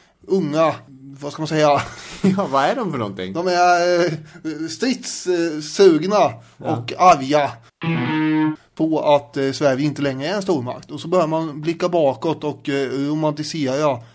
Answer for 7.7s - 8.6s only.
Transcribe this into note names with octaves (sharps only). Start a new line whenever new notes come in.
E3
B2
D#3